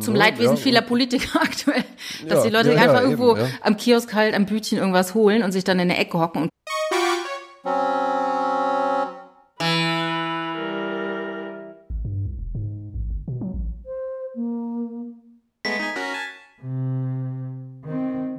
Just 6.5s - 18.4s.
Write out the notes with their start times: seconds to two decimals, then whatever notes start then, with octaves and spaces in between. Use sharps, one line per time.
6.67 D#5 C#6
6.91 F4 F#4 G5 B5 C#6 D6
7.25 C#5
7.65 F#3 C4 C#4
9.60 E3 B4
10.57 G3 A#4
11.90 G#1
12.05 G2
12.25 C2
12.39 E1
12.55 G#2
12.94 A1
13.10 G1
13.28 B2
13.41 F#3
13.54 A1
13.86 C5
14.35 A#3
15.65 G#3 A3 B3 B6
15.79 D#4 G#5
15.96 C#4 F#4 A#4
16.14 G#5 A5
16.61 C3
17.84 D#3 C4